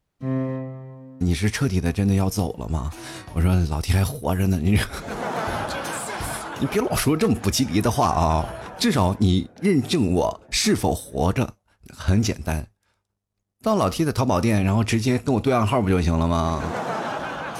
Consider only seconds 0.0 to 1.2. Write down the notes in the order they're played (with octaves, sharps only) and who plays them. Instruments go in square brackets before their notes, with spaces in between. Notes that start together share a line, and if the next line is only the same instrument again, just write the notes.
[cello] C3